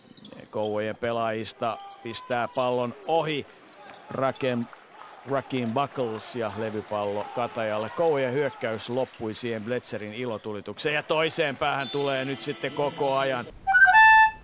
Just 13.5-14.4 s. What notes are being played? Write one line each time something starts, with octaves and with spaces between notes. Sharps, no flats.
G5
F#6
G6
F#5
A5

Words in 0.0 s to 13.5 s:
Kouvojen pelaajista pistää pallon ohi. Raken Rakim Buckles ja levypallo Katajalle. Kouvojen hyökkäys loppui siihen Bletzerin ilotulitukseen ja toiseen päähän tulee nyt sitten koko ajan.